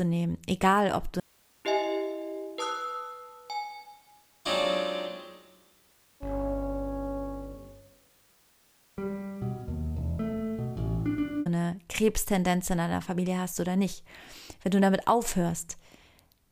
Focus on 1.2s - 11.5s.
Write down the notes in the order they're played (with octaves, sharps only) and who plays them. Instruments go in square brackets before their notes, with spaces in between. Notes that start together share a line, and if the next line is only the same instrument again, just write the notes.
[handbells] E4 G4 D#5 E5 G#5
B4 A5 D#6 E6 F#6
G#5
[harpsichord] F#3 G#3 C4 D4 D#4 F4
[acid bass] G1 [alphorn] C#4
[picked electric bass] G3
B2
D#2
E1
A3
B2
A1
D4
D4